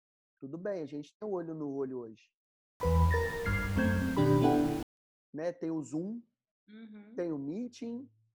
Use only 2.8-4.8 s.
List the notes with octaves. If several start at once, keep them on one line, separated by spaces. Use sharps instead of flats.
E2 B4 B5
A#4 A6 A#6
G#1 G2 F6 G#6 C7
F#2 A3 C4 G6 G#6
B2 D#3 D4 G4 B5
B3 D4 E4 A4 F#5 G5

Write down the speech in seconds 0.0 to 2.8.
Tudo bem, a gente tem o olho no olho hoje.